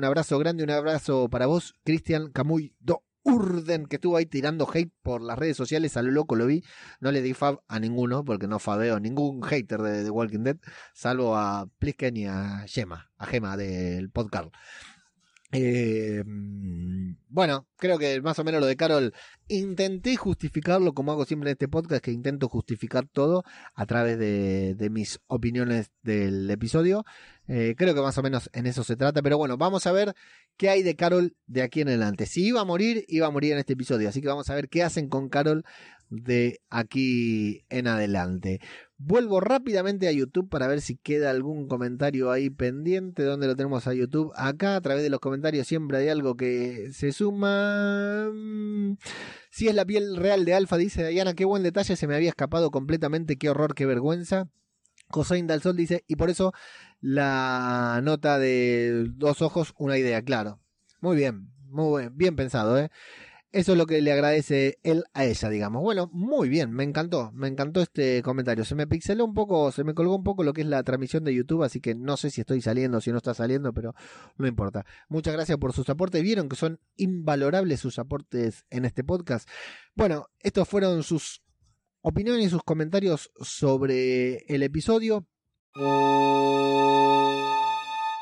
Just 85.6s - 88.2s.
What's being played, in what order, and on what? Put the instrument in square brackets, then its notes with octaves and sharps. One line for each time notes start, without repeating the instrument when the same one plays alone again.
[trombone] C#3 [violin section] A5 D#6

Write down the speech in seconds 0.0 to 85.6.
Un abrazo grande, un abrazo para vos, Cristian Camuy Do Urden, que estuvo ahí tirando hate por las redes sociales. A lo loco lo vi. No le di fab a ninguno, porque no fabeo ningún hater de, The Walking Dead, salvo a Plisken y a Gemma, a Gemma del podcast. Eh, bueno, creo que más o menos lo de Carol intenté justificarlo como hago siempre en este podcast, que intento justificar todo a través de, de mis opiniones del episodio. Eh, creo que más o menos en eso se trata, pero bueno, vamos a ver qué hay de Carol de aquí en adelante. Si iba a morir, iba a morir en este episodio, así que vamos a ver qué hacen con Carol de aquí en adelante. Vuelvo rápidamente a YouTube para ver si queda algún comentario ahí pendiente. ¿Dónde lo tenemos a YouTube? Acá, a través de los comentarios, siempre hay algo que se suma. Si es la piel real de Alfa, dice Diana, qué buen detalle, se me había escapado completamente, qué horror, qué vergüenza. Josain del Sol dice, y por eso la nota de dos ojos, una idea, claro. Muy bien, muy bien, pensado, ¿eh? Eso es lo que le agradece él a ella, digamos. Bueno, muy bien, me encantó, me encantó este comentario. Se me pixeló un poco, se me colgó un poco lo que es la transmisión de YouTube, así que no sé si estoy saliendo, si no está saliendo, pero no importa. Muchas gracias por sus aportes. Vieron que son invalorables sus aportes en este podcast. Bueno, estos fueron sus opiniones y sus comentarios sobre el episodio.